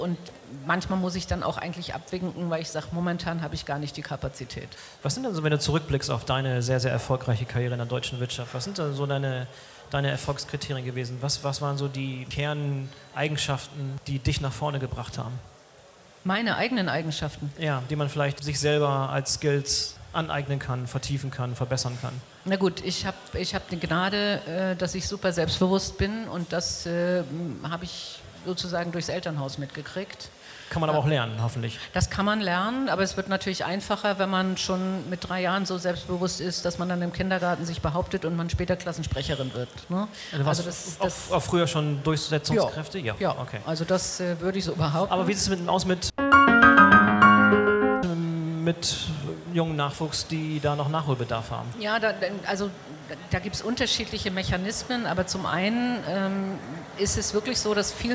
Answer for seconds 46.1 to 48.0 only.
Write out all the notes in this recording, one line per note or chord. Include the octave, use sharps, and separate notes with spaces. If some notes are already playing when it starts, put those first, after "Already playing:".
C#4
C#4 C#6 F6
A#3
C#4 D#6 G6
G2 D#6 G6
G#2 D#6 G6
G#2
G#2 C#6 F6
C4
G#3
G#3
C4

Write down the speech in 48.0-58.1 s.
mit jungen Nachwuchs, die da noch Nachholbedarf haben? Ja, da, also da gibt es unterschiedliche Mechanismen, aber zum einen ähm, ist es wirklich so, dass viel